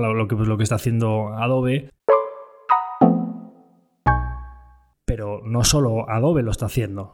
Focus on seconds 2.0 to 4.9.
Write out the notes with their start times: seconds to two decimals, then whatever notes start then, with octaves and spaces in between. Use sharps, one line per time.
2.09 A4 C#5 B5 C6 D6
2.69 F#5 A#5 B5 D#6 E6
3.01 F3 A3 B3 C4
4.06 B1 B2 G#5 C#6 G6